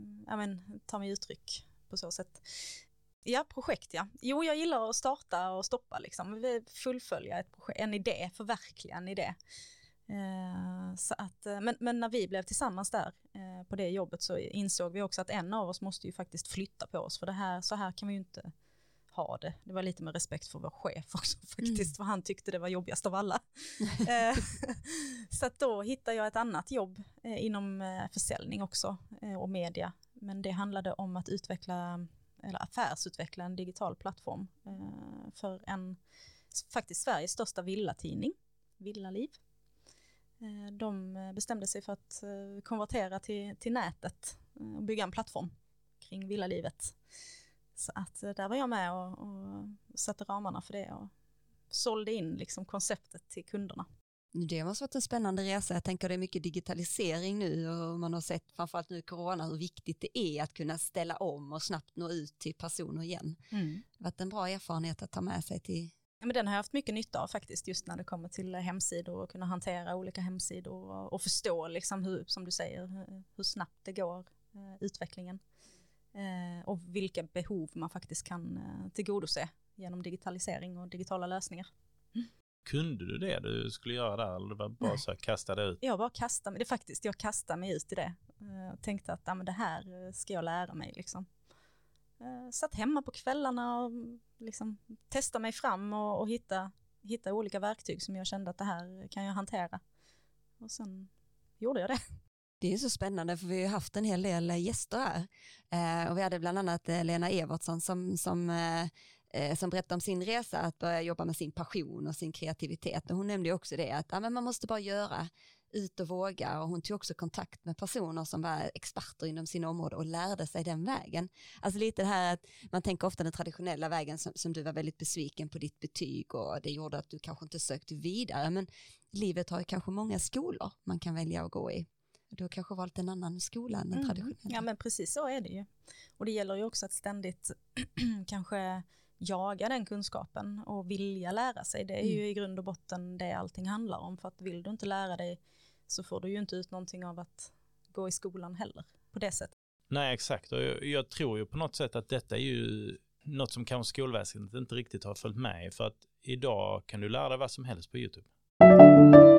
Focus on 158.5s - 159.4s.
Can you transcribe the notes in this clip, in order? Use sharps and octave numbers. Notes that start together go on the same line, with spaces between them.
F#3 E5
D5
D3 E5
D3
E4 D5